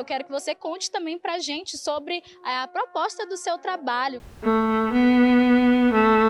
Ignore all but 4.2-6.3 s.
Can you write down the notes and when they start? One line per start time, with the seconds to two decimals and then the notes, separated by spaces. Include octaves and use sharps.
4.43 A3
4.93 B3
5.93 A3